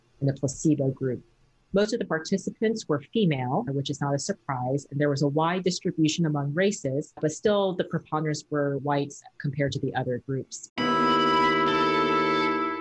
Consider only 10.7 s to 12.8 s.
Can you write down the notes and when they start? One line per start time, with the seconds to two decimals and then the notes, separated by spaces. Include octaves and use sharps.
10.78 D#2 B3 E4 B5
11.68 A4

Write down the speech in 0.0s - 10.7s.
in the placebo group. Most of the participants were female, which is not a surprise, and there was a wide distribution among races, but still the preponderance were whites compared to the other groups.